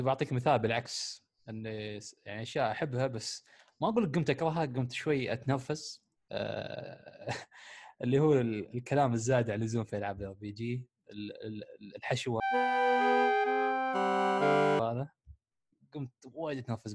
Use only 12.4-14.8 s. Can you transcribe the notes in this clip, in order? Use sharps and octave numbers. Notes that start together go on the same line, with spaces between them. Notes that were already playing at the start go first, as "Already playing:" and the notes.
Already playing: G5
B3
G#4
C4 G5
G3 F#5
D3 F5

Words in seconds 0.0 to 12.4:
بعطيك مثال بالعكس إن يعني أشياء أحبها بس ما أقول لك قمت أكرهها قمت شوي اتنرفز آه، اللي هو ال- الكلام الزايد على اللزوم في ألعاب ال RPG الحشو